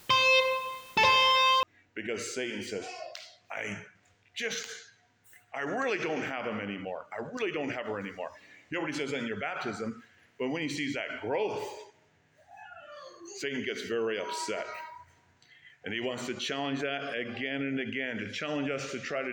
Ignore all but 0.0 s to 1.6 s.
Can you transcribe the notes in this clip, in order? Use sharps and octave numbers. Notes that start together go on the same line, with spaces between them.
C5
A4
C5